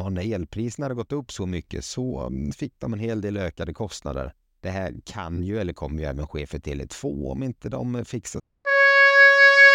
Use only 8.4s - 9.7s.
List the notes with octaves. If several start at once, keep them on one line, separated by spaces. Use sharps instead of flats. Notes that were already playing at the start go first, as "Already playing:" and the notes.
C#5